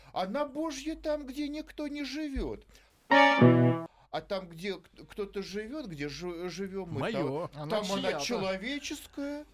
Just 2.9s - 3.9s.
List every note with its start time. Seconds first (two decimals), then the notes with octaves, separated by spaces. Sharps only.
3.12 C#4 D5 A#5
3.42 B2 E3